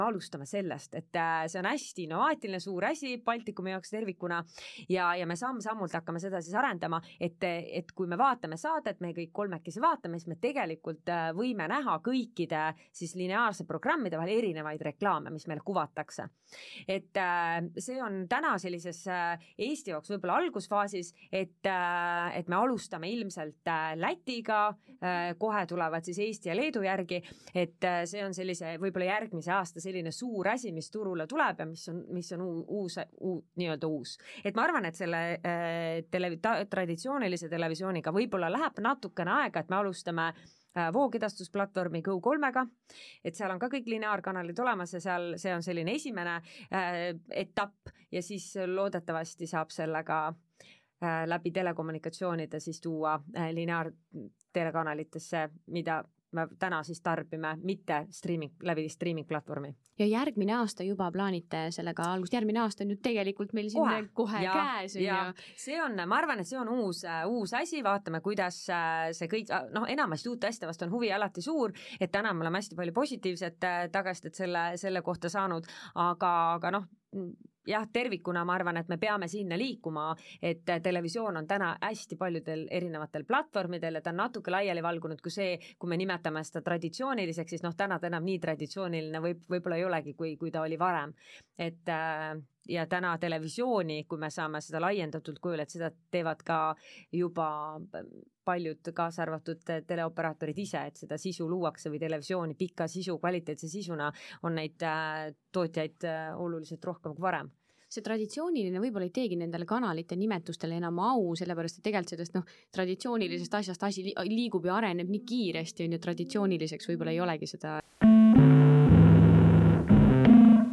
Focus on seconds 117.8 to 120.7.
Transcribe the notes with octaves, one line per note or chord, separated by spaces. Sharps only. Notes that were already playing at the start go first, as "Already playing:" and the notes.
A3
D3 C4
D#2 G#2 E3 C4
F#1 A2 D3 G#3
C3
A3 B3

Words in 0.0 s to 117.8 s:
me alustame sellest, et äh, see on hästi innovaatiline, suur asi Baltikumi jaoks tervikuna ja, ja me samm-sammult hakkame seda siis arendama et, et kui me vaatame saadet, me kõik kolmekesi vaatame, siis me tegelikult äh, võime näha kõikide siis lineaarse programmide vahel erinevaid reklaame, mis meile kuvatakse. et äh, see on täna sellises äh, Eesti jaoks võib-olla algusfaasis, et, et me alustame ilmselt Lätiga, kohe tulevad siis Eesti ja Leedu järgi, et see on sellise võib-olla järgmise aasta selline suur asi, mis turule tuleb ja mis on, mis on uus, uus, nii-öelda uus. et ma arvan, et selle tele-, traditsioonilise televisiooniga. Võib-olla läheb natukene aega, et me alustame äh, voogedastusplatvormi Go3-ga, et seal on ka kõik lineaarkanalid olemas ja seal, see on selline esimene äh, etapp. Ja siis loodetavasti saab sellega äh, läbi telekommunikatsioonide siis tuua äh, lineaartelekanalitesse, mida me täna siis tarbime, mitte streaming, läbi streaming platvormi. ja järgmine aasta juba plaanite sellega algust, järgmine aasta on ju tegelikult meil siin kohe, kohe ja, käes, on ju. see on, ma arvan, et see on uus, uus asi, vaatame, kuidas see kõik, noh, enamasti uute asjade vastu on huvi alati suur, et täna me oleme hästi palju positiivset tagasisidet selle, selle kohta saanud, aga, aga noh, jah, tervikuna ma arvan, et me peame sinna liikuma, et televisioon on täna hästi paljudel erinevatel platvormidel ja ta on natuke laiali valgunud kui see, kui me nimetame seda traditsiooniliseks, siis noh, täna ta enam nii traditsiooniline võib, võib-olla ei olegi, kui, kui ta oli varem. et äh, ja täna televisiooni, kui me saame seda laiendatud kujul, et seda teevad ka juba paljud, kaasa arvatud teleoperaatorid ise, et seda sisu luuakse või televisiooni pika sisu, kvaliteetse sisuna on neid äh, tootjaid äh, oluliselt rohkem kui varem see traditsiooniline võib-olla ei teegi nendele kanalite nimetustele enam au, sellepärast et tegelikult sellest noh, traditsioonilisest asjast asi liigub ja areneb nii kiiresti, on ju, traditsiooniliseks võib-olla ei olegi seda